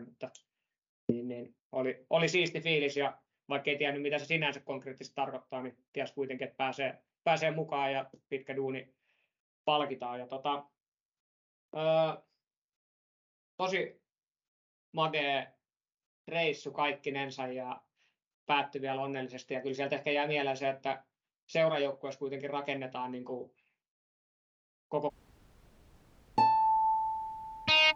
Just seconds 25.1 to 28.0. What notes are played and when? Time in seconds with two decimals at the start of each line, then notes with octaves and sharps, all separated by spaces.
26.38 A5
27.68 D#4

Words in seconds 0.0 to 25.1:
mutta niin, niin, oli, oli siisti fiilis ja vaikka ei tiennyt, mitä se sinänsä konkreettisesti tarkoittaa, niin ties kuitenkin, että pääsee, pääsee mukaan ja pitkä duuni palkitaan. Ja tota, öö, tosi magea reissu kaikkinensa ja päättyi vielä onnellisesti. Ja kyllä sieltä ehkä jää mieleen se, että seurajoukkueessa kuitenkin rakennetaan niin kuin koko